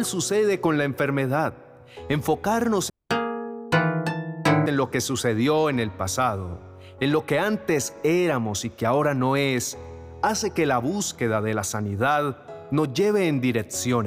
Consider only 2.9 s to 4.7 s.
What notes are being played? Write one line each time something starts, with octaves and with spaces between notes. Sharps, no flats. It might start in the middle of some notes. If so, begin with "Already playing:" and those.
A#3 G#4
D#3 E3 F4 B4
A5
A2 D3 D#3 E4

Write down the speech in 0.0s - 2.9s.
sucede con la enfermedad. Enfocarnos